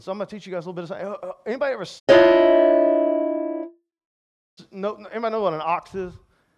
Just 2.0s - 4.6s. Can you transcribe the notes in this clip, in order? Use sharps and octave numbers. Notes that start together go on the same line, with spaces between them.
D4 E4 F4 C#5 D#5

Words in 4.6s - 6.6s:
know, anybody know what an ox is?